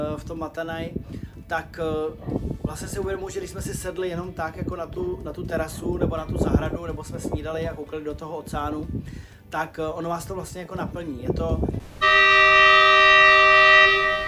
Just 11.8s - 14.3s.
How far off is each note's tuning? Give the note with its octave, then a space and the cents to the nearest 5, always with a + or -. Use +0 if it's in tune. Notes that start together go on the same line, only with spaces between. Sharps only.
G4 -10 D#5 +0 D#6 +35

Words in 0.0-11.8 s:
v tom Matanaj, tak e, vlastně si uvědomuji, že když jsme si sedli jenom tak jako na tu, na tu terasu nebo na tu zahradu, nebo jsme snídali a koukali do toho oceánu, tak ono vás to vlastně jako naplní. Je to,